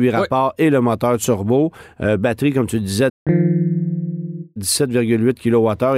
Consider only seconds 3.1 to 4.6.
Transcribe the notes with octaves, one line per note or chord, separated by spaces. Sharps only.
D#3 F3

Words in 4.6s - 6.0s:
17,8 kWh